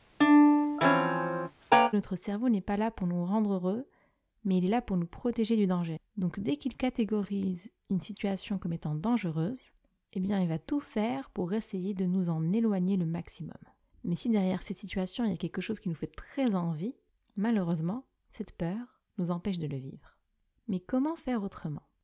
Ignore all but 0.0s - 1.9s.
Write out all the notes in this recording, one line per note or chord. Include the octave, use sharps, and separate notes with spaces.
D4
E3 F3 C4 C#4 C#5
A#3 B4 C#5 G5 A#5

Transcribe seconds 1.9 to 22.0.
notre cerveau n'est pas là pour nous rendre heureux, mais il est là pour nous protéger du danger. Donc dès qu'il catégorise une situation comme étant dangereuse, eh bien il va tout faire pour essayer de nous en éloigner le maximum. Mais si derrière ces situations il y a quelque chose qui nous fait très envie, malheureusement, cette peur nous empêche de le vivre. Mais comment faire autrement?